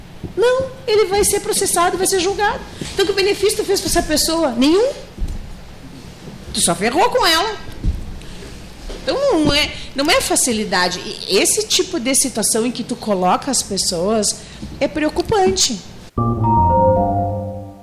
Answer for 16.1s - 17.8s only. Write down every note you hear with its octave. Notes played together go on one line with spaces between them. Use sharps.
A#2 D6
A2
A#5
F2
C5
G2
G2 F5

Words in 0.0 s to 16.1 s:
Não, ele vai ser processado, vai ser julgado. Então, que benefício tu fez para essa pessoa? Nenhum. Tu só ferrou com ela. Então não é, não é facilidade. Esse tipo de situação em que tu coloca as pessoas é preocupante.